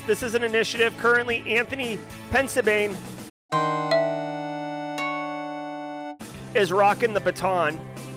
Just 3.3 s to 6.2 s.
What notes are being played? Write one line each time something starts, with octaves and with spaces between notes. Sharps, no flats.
D#3 D4 F#5 G5 C6
E5
C#5